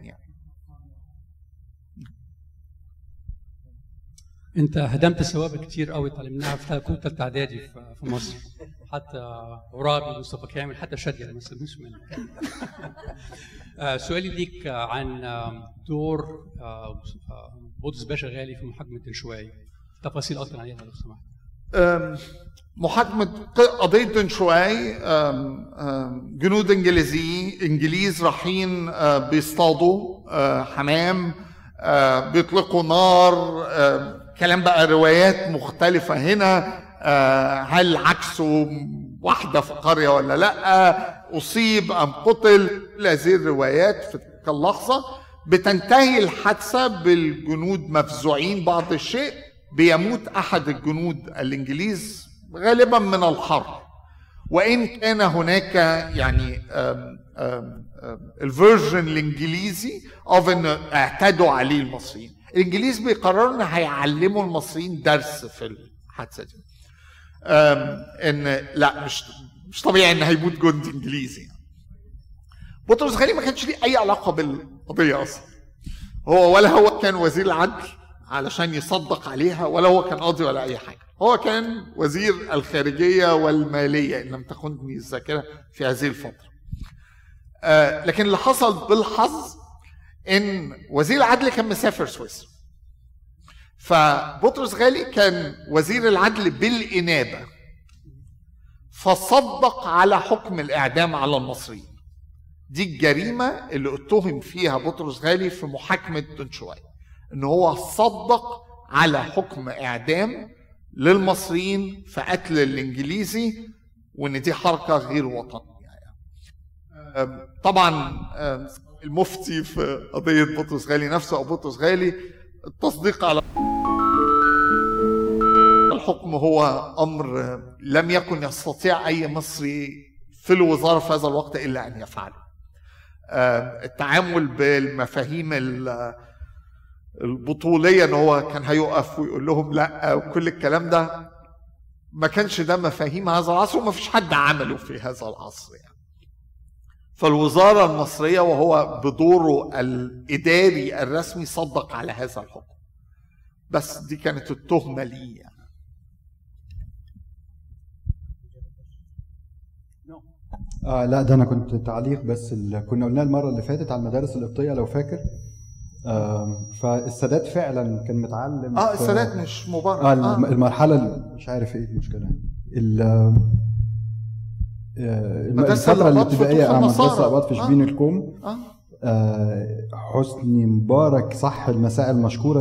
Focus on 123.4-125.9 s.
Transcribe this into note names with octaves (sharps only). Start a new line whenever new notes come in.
A3 C#4 E4 G#5
A3 C#4 E4 C#6
E6
D4 A4 D6
E6
D4 A4 F#6
E6
A3 E4 A4
A3 E4 A4
A3 E4 A4
E6
A3 E4 A4 E6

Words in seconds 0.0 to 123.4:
يعني. أنت هدمت ثوابت كتير قوي اتعلمناها في كنت ثالثه إعدادي في مصر. حتى عرابي مصطفى كامل حتى شادية ما استفدناش منها. آه، سؤالي ليك عن دور آه، آه، بطرس باشا غالي في محاكمة الشوي تفاصيل أكتر عليها لو سمحت. محاكمة قضية دنشواي جنود إنجليزي إنجليز رايحين بيصطادوا حمام بيطلقوا نار كلام بقى روايات مختلفة هنا هل عكسه واحدة في قرية ولا لأ أصيب أم قتل هذه الروايات في تلك اللحظة بتنتهي الحادثة بالجنود مفزوعين بعض الشيء. بيموت أحد الجنود الإنجليز غالبا من الحر وإن كان هناك يعني ال version الإنجليزي of إن اعتدوا عليه المصريين. الإنجليز بيقرروا إن هيعلموا المصريين درس في الحادثة دي. إن لا مش مش طبيعي إن هيموت جندي إنجليزي. يعني. بطرس غالي ما كانش ليه أي علاقة بالقضية أصلا. هو ولا هو كان وزير العدل علشان يصدق عليها ولا هو كان قاضي ولا أي حاجة. هو كان وزير الخارجية والمالية إن لم تخنني الذاكرة في هذه الفترة. آه لكن اللي حصل بالحظ إن وزير العدل كان مسافر سويسرا. فبطرس غالي كان وزير العدل بالإنابة. فصدق على حكم الإعدام على المصريين. دي الجريمة اللي اتهم فيها بطرس غالي في محاكمة دنشواي إن هو صدق على حكم إعدام للمصريين في قتل الإنجليزي وإن دي حركة غير وطنية يعني. طبعا المفتي في قضية بطرس غالي نفسه أو بطرس غالي التصديق على